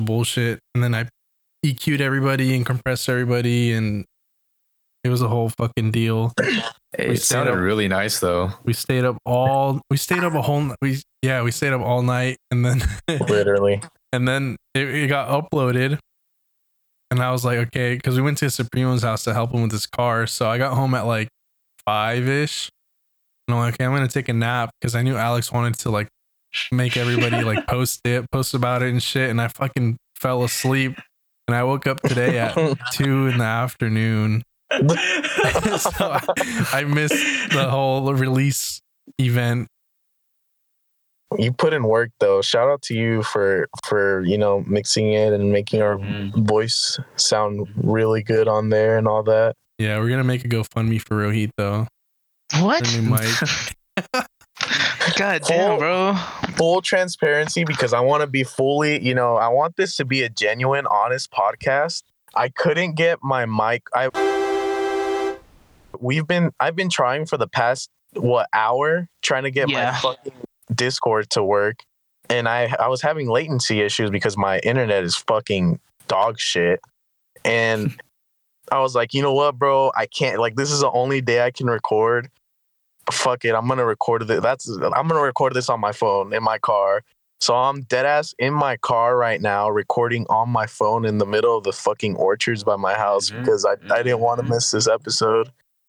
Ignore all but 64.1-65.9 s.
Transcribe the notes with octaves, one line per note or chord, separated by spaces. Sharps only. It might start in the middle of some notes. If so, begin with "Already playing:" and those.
E4 G4 C5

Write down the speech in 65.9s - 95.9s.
we've been I've been trying for the past what hour trying to get Yeah. my fucking Discord to work, and I I was having latency issues because my internet is fucking dog shit, and I was like, you know what, bro, I can't. Like, this is the only day I can record. Fuck it, I'm gonna record it. That's I'm gonna record this on my phone in my car. So I'm dead ass in my car right now, recording on my phone in the middle of the fucking orchards by my house Mhm. because I, I didn't want to Mhm. miss this episode.